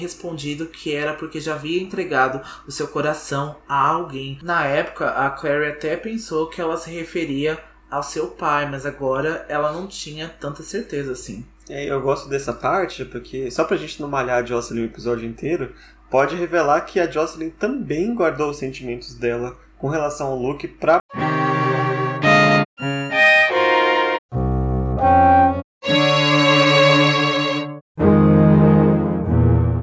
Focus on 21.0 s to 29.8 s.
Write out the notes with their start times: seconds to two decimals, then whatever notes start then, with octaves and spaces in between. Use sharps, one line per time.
21.15 C3 D#3 G4 C#5
22.23 D3 G#3 D#5 F5
22.80 C#3 F6
23.12 D#5 G5 A5 D#6
23.53 D#4 F4 F#4 A#4 C5
24.32 C2
25.01 F2 C#4 G5
25.86 D3 C#5
28.00 F2 D#3 G#3
29.27 E2 A#2